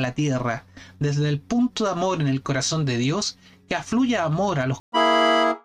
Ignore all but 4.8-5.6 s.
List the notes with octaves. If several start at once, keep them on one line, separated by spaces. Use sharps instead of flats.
A#3 E4 G#4 B5